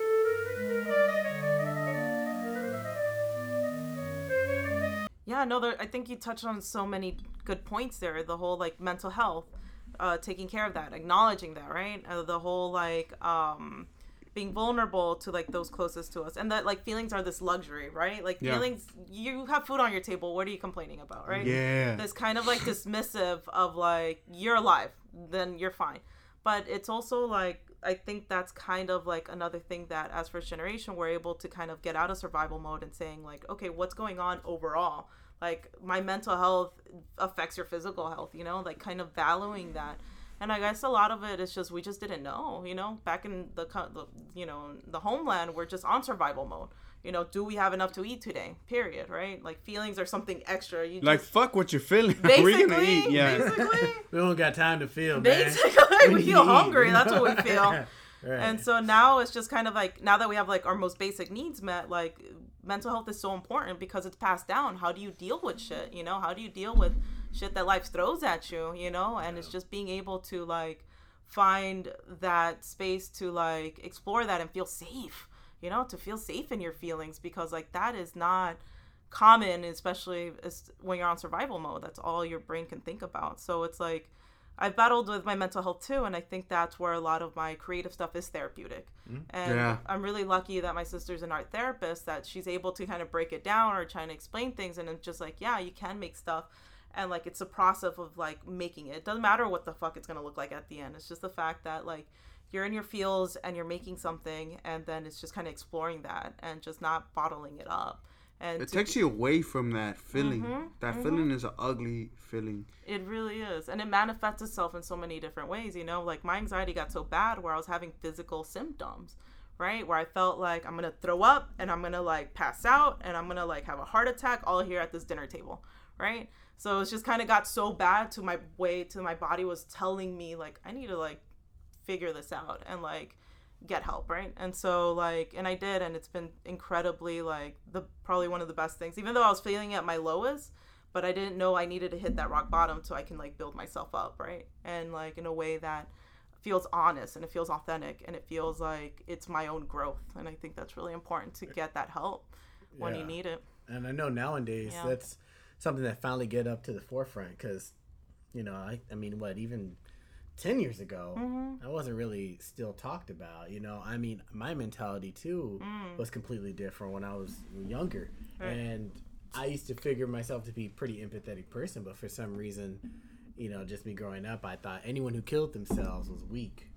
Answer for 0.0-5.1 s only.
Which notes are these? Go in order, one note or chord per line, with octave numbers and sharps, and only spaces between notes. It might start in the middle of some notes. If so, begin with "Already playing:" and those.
Already playing: A4
G2 A#4
B4
G#3
A#4
D#5
G3 D5
D#5
D3 C#5
D5
D4 D#5
E5
D#5
C#5
A#3 D5
F#3 D#5
A#4
B4
A2 C5
E5
D#5
A2 D5
B3 D5
D#3 D#5
F#2 C#5
F#2 C5
C#5
G#3 D5
D5
D#5